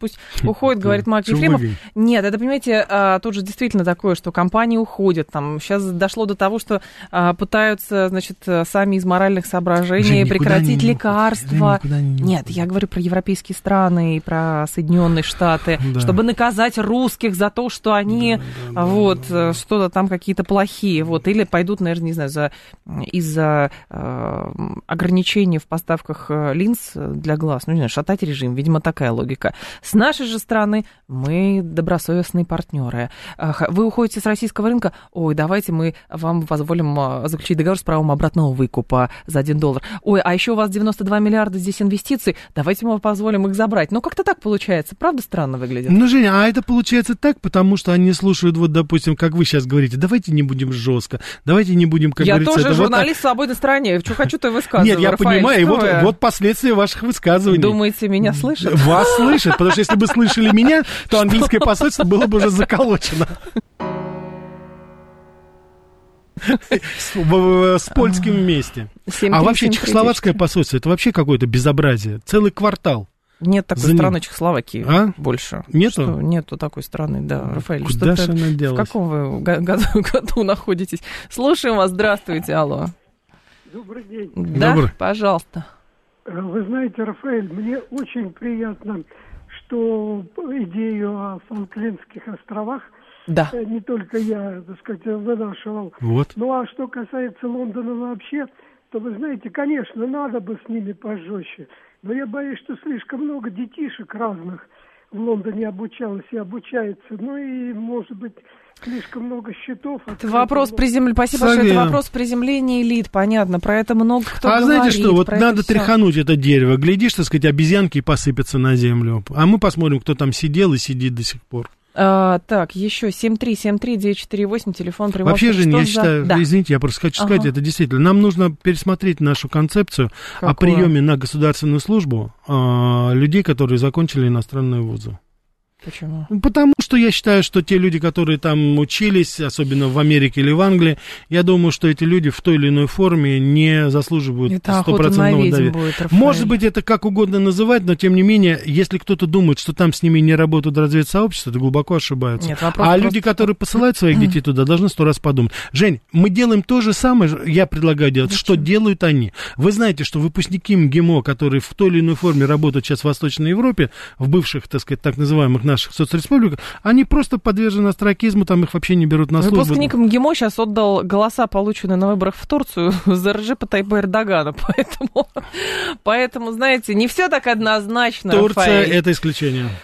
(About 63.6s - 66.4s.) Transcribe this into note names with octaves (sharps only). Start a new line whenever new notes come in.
D#2 F#3 D#5 B5